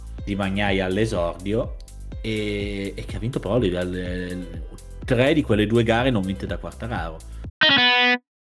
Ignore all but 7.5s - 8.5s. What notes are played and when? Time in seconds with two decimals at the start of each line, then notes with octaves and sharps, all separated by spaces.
7.63 D#4
7.70 C#4
7.78 B3